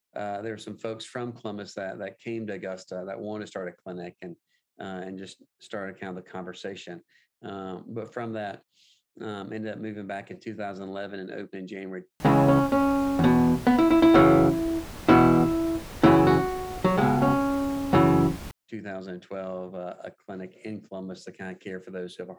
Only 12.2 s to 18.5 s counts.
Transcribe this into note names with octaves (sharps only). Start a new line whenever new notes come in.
C#2 C#3 E3 G#3
C#4
C#4
E2 B2
B3
E4
E4
E4
F#2 C#3 E3
E2 B2 E4
F#2 C#3 E3 E4
F#4
F#3
C#2 B2 G#3
C#4
F#2 C#3 E3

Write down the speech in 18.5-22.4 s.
2012 uh, a clinic in Columbus to kind of care for those who have a